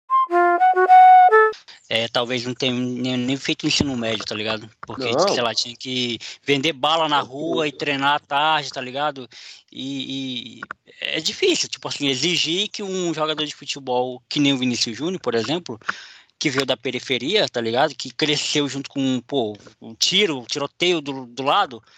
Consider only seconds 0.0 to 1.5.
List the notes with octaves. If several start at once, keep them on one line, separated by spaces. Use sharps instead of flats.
C6
F4
F#5
F#4
F#5
A4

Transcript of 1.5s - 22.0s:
é, talvez não tenha nem, nem feito ensino médio, tá ligado? Porque, Não. sei lá, tinha que vender bala na rua e treinar à tarde, tá ligado? E, e é difícil, tipo assim, exigir que um jogador de futebol, que nem o Vinícius Júnior, por exemplo, que veio da periferia, tá ligado? Que cresceu junto com, pô, o tiro, o tiroteio do, do lado